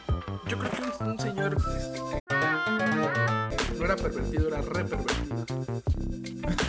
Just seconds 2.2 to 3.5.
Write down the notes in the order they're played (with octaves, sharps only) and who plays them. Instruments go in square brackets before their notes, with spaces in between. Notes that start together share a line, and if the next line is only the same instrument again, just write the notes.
[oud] C#3 [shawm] F#4
[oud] D#3
[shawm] F4
[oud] A3
[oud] F#3 [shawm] C#4
[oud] F3
[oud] D#3 [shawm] D#4
[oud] C#3
[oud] A#2 [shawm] F#4
[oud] A2 [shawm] A4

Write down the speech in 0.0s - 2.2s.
Yo creo que un, un señor este,